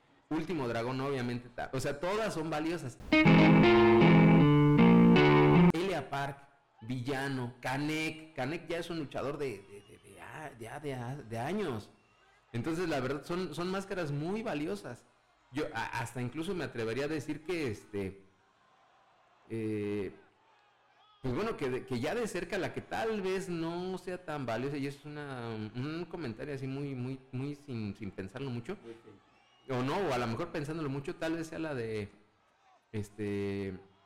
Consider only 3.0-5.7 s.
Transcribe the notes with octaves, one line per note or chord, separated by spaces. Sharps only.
D#4
E3 G#3 C4
D#4
A2 F4
E3 G#3 C4
D3
F3 A#3
D3 F#4
F3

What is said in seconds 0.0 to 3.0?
Último Dragón, obviamente, o sea, todas son valiosas.